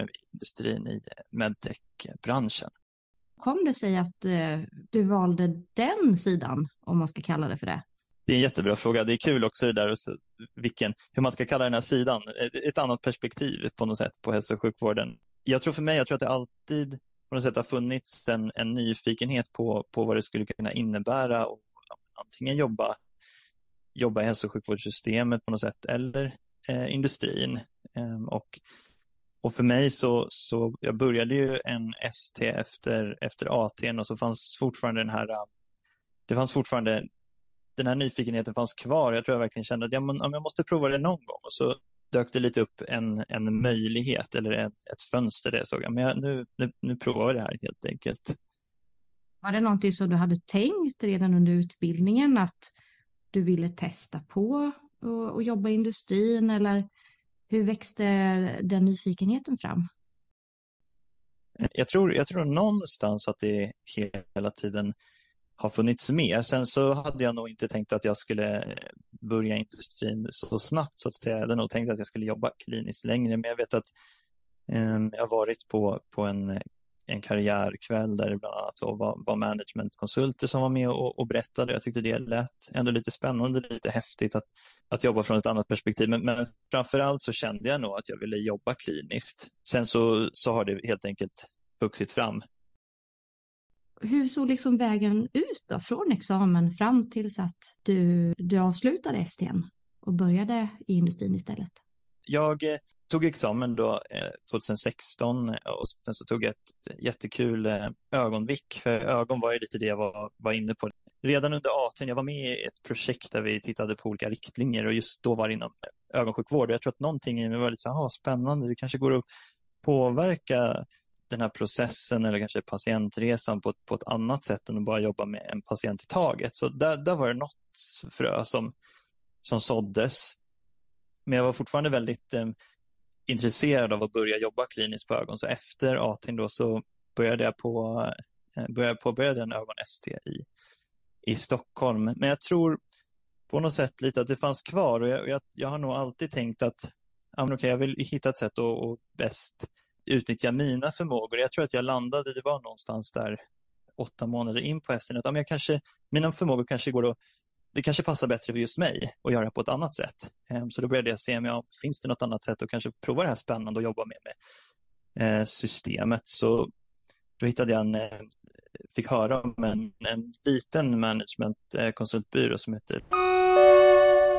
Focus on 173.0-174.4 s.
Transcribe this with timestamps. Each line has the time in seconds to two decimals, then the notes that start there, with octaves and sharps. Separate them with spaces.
173.13 F#4 D#6
173.56 D5